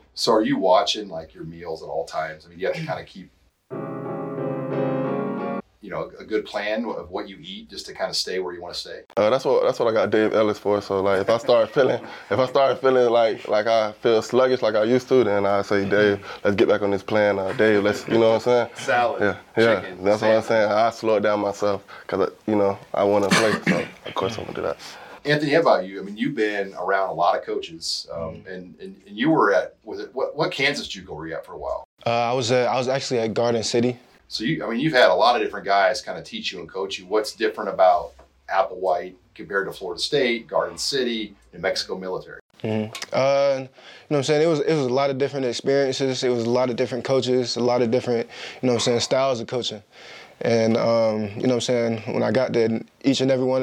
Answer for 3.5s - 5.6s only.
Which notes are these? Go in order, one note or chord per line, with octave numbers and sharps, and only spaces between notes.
C3 E3 G#3 C#4 G4
C3 E3 G#3 C#4 G4
C#3 E3 G#3 C4 G4
C#3 E3 G#3 C4 G4
G3 A#3 C#4
G3 A#3 C#4